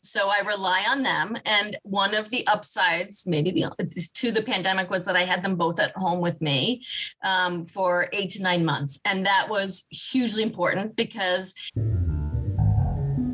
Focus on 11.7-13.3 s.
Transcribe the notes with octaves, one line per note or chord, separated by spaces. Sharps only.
A2
F2
D2
A#2
G2
G#1
E1
C#3
B3